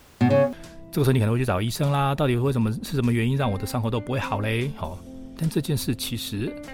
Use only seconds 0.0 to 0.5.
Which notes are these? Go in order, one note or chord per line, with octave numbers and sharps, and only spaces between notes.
B2
C#3 C#5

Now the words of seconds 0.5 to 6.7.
这个时候你可能会去找医生啦，到底为什么是什么原因让我的伤口都不会好嘞？哦，但这件事其实